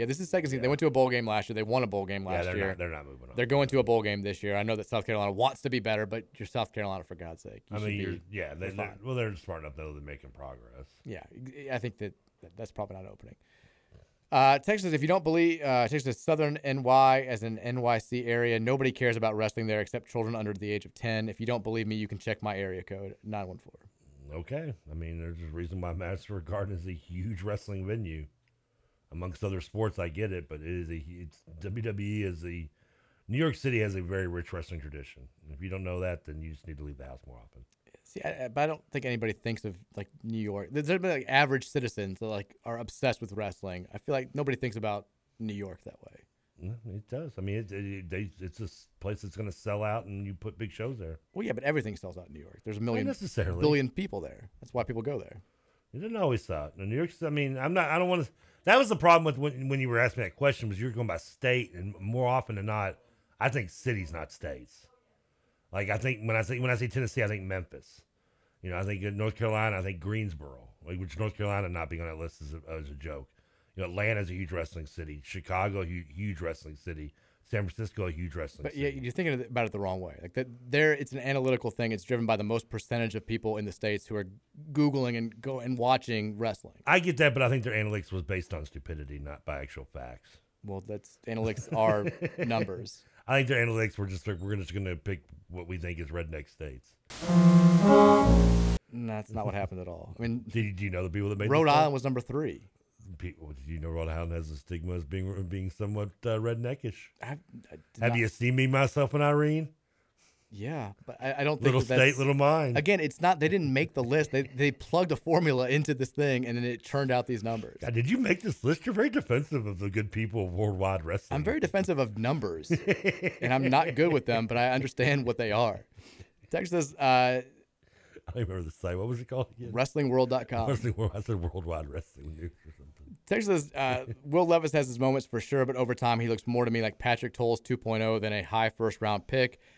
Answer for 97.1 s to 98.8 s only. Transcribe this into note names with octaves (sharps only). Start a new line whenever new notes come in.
E3 F3
G#3 C#4
A#1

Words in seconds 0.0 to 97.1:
Yeah, this is second season. They went to a bowl game last year. They won a bowl game Yeah, last they're year. not- they're not moving on. They're going to a bowl game this year. I know that South Carolina wants to be better, but you're South Carolina for God's sake. You I mean, you're, yeah, they, fine. well, they're smart enough though. They're making progress. Yeah, I think that, that that's probably not an opening. Uh, Texas, if you don't believe, uh, Texas Southern NY as an NYC area, nobody cares about wrestling there except children under the age of 10. If you don't believe me, you can check my area code 914. Okay, I mean, there's a reason why Madison Garden is a huge wrestling venue. Amongst other sports, I get it, but it is a it's WWE is a New York City has a very rich wrestling tradition. If you don't know that, then you just need to leave the house more often. See, I, but I don't think anybody thinks of like New York. There's been like average citizens that like are obsessed with wrestling. I feel like nobody thinks about New York that way. It does. I mean, it, it, they, it's a place that's going to sell out, and you put big shows there. Well, yeah, but everything sells out in New York. There's a million, necessarily. billion people there. That's why people go there. You didn't always sell it. New York. I mean, I'm not. I don't want to. That was the problem with when, when you were asking me that question was you were going by state, and more often than not, I think cities, not states. Like I think when I say when I say Tennessee, I think Memphis. You know, I think North Carolina, I think Greensboro, like, which North Carolina not being on that list is a, is a joke. You know, Atlanta's a huge wrestling city. Chicago, huge, huge wrestling city. San Francisco, a huge wrestling But city. yeah, you're thinking about it the wrong way. Like that, there, it's an analytical thing. It's driven by the most percentage of people in the states who are googling and go and watching wrestling. I get that, but I think their analytics was based on stupidity, not by actual facts. Well, that's analytics are numbers. I think their analytics were just like we're just going to pick what we think is redneck states.